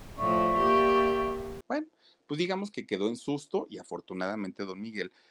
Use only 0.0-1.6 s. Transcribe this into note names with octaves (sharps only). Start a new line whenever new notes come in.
A2 F3 D5 E5 C#6
A#3 G4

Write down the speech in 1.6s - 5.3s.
Bueno, pues digamos que quedó en susto y afortunadamente don Miguel,